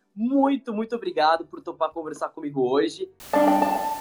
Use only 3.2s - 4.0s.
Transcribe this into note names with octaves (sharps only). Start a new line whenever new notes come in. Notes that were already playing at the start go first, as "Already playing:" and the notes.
G3 D4 A5
G5
A5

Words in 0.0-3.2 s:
muito, muito obrigado por topar conversar comigo hoje.